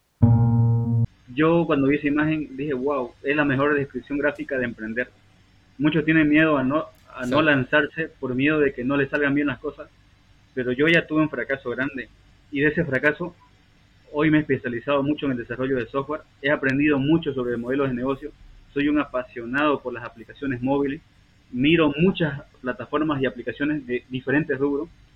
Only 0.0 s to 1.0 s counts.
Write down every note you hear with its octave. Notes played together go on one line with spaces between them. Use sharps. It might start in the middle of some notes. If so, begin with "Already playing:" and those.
A#2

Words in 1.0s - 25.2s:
yo cuando vi esa imagen dije, wow, es la mejor descripción gráfica de emprender. Muchos tienen miedo a no, a no lanzarse por miedo de que no les salgan bien las cosas, pero yo ya tuve un fracaso grande. Y de ese fracaso hoy me he especializado mucho en el desarrollo de software, he aprendido mucho sobre modelos de negocio, soy un apasionado por las aplicaciones móviles, miro muchas plataformas y aplicaciones de diferentes rubros,